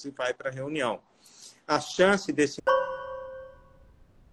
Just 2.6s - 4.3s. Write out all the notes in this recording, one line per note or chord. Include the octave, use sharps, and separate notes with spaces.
C5 C#5 B5 C#6